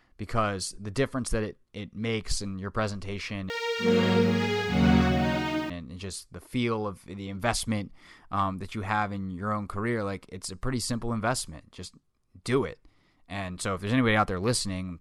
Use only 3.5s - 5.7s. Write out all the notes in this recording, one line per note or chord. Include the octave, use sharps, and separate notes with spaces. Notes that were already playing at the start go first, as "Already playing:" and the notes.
Already playing: A#4
G#2 F#3 A#3
G#4
D#2 C#3 F#3 A#3 F#4
D#4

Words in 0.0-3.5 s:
because the difference that it, it makes in your presentation